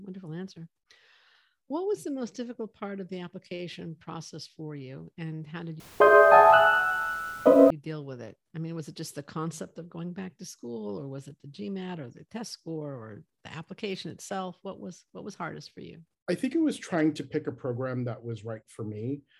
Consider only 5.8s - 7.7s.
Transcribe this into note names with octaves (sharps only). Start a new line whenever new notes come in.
G#4 D5 E5 C6 D#6 G6
E5 F#5 G#5 A5 D#6
E6 F#6
C#4 B4 C5 D#5 E5